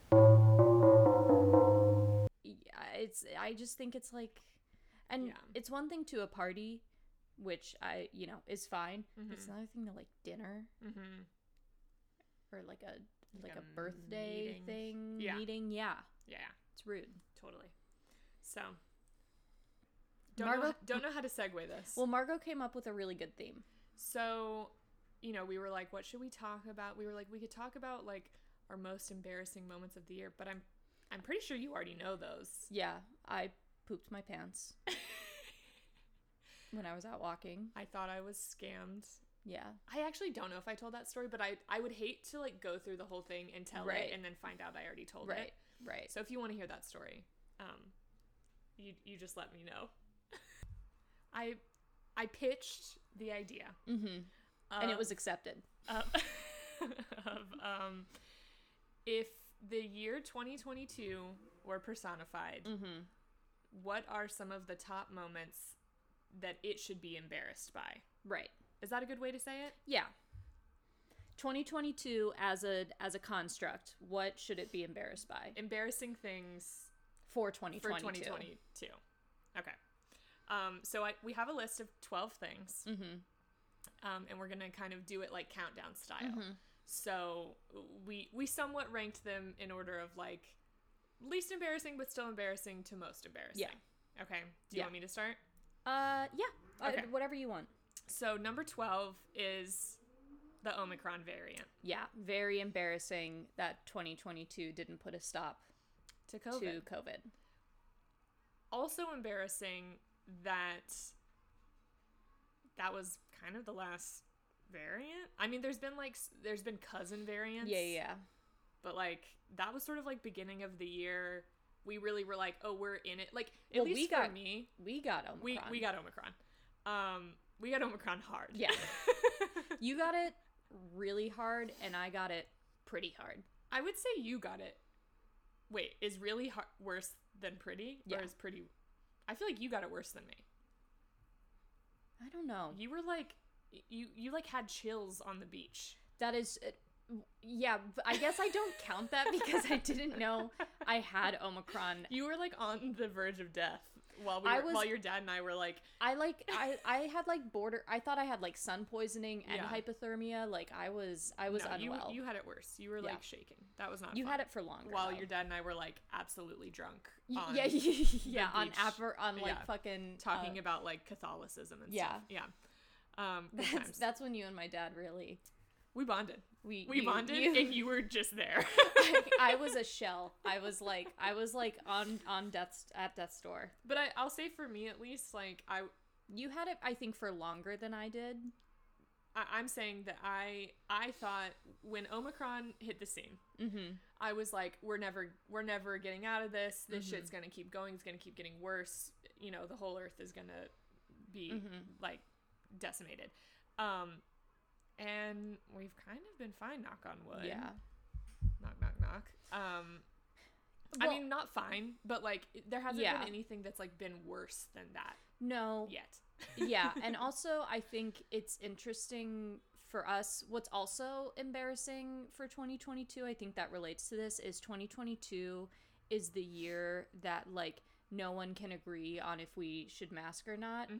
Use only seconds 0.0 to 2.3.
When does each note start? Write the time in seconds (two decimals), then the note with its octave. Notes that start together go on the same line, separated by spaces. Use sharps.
0.12 A2
0.59 A#2
0.83 A2
1.06 G#2
1.29 G2
1.53 G#2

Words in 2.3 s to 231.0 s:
it's I just think it's like, and Yeah. it's one thing to a party. Which I, you know, is fine. It's another thing to like dinner mm-hmm. or like a like, a a, birthday meeting. thing Yeah. meeting yeah yeah it's rude Totally. So don't know, don't know how to segue this. well margot came up with a really good theme so, you know, we were like, what should we talk about? We were like, we could talk about like our most embarrassing moments of the year, but I'm I'm pretty sure you already know those. yeah i pooped my pants when i was out walking I thought I was scammed. Yeah I actually don't know if I told that story, but I I would hate to like go through the whole thing and tell Right. it and then find out I already told right it. right So if you want to hear that story, um, you you just let me know. I I pitched the idea. mm-hmm and it was accepted Uh, of um, if the year 2022 were personified, Mm-hmm. what are some of the top moments that it should be embarrassed by? Right. Is that a good way to say it? Yeah. 2022 as a as a construct, what should it be embarrassed by Embarrassing things for for 2022? 2022. Okay. Um, so I, we have a list of 12 things. Mm-hmm. Um, and we're going to kind of do it like countdown style. Hmm. So we we somewhat ranked them in order of like least embarrassing but still embarrassing to most embarrassing. Yeah. Okay. Do you Yeah. want me to start? Uh, yeah. Uh, Okay. whatever you want. So number 12 is the Omicron variant Yeah, very embarrassing that 2022 didn't put a stop to COVID. to COVID. also embarrassing that that was kind of the last variant. I mean, there's been like there's been cousin variants. Yeah, yeah. But like that was sort of like beginning of the year. We really were like, oh, we're in it. Like at Well, we least got for me, We got Omicron. we we got Omicron. Um, we got Omicron hard. Yeah. you got it really hard, and I got it pretty hard. I would say you got it. Wait, is really har worse than pretty? Yeah. Or is pretty? I feel like you got it worse than me. I don't know. You were like, you you like had chills on the beach. That is, uh, yeah. I guess I don't count that because I didn't know I had Omicron. You were like on the verge of death while we were, was- while your dad and I were like, I like I I had like border. I thought I had like sun poisoning and Yeah. hypothermia. Like I was I was no, unwell. you had it worse. You were Yeah. like shaking. That was not. You fun. had it for longer. while though. your dad and I were like absolutely drunk. On yeah, yeah, on aper, on like Yeah. fucking talking uh, about like Catholicism and Yeah. stuff. Yeah. Um, That's that's when you and my dad really we bonded. we We you- bonded, you- and you were just there. I was a shell. I was like I was like on on death's at death's door. but I, I'll say for me at least, like I, You had it, I think, for longer than I did. I I'm saying that I I thought when Omicron hit the scene, Mm-hmm. I was like, we're never we're never getting out of this. This Mm-hmm. shit's gonna keep going. It's gonna keep getting worse. You know, the whole Earth is gonna be Mm-hmm. like decimated. Um, and we've kind of been fine. Knock on wood. Yeah. Knock knock knock. Um. I mean, not fine, but like there hasn't Yeah. been anything that's like been worse than that No. yet. yeah, and also I think it's interesting for us. What's also embarrassing for 2022, I think that relates to this, is 2022 is the year that like no one can agree on if we should mask or not, Mm-hmm.